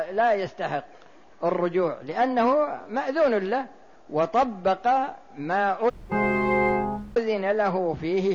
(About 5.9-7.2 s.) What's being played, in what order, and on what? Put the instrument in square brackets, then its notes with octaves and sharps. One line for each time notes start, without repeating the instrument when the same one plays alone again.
[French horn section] F#2 C4 F#4 [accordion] C3 G#4 [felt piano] G#3 [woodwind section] C5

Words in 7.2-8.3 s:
أذن له فيه